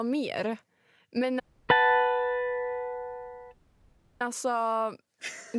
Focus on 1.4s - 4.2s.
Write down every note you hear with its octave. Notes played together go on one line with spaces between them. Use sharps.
B4 F#5 A5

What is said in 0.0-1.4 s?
mer. Men